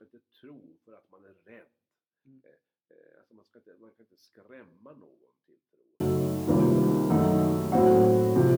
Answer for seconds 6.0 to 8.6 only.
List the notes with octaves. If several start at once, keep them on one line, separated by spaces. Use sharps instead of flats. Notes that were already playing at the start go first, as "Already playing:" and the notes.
Already playing: F#2 C#3 A3 D#4 F#4
C2 C3 D#3 A#3 F4
F#2 D#3 A3 D#4 F#4
A2 F#3 C4 F#4
C3 F3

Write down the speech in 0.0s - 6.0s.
inte tro för att man är rädd. Mm. Eh, eh, Alltså man, ska inte, man kan inte skrämma någon till tro.